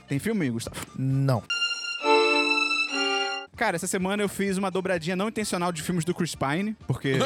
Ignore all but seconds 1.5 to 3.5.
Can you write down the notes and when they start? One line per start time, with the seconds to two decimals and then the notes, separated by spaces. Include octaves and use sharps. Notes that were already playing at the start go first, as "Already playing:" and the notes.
Already playing: F6
2.01 D4 F4 A4 E6
2.90 C#4 G4 F6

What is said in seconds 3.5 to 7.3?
Cara, essa semana eu fiz uma dobradinha não intencional de filmes do Chris Pine, porque